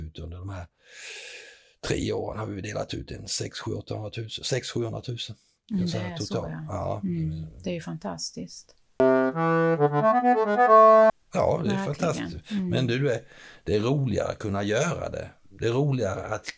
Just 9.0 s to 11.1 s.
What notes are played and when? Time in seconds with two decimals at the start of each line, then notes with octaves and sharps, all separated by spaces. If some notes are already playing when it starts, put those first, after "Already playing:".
Already playing: C3
9.34 E3
9.78 D3
9.90 D3
10.01 A3
10.12 B3
10.22 B3
10.33 A3
10.45 G#3
10.56 B3
10.67 A3